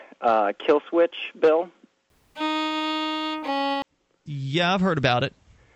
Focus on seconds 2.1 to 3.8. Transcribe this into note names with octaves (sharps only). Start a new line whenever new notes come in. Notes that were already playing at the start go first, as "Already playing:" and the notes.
D#4
C#4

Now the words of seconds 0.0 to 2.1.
uh, kill switch bill?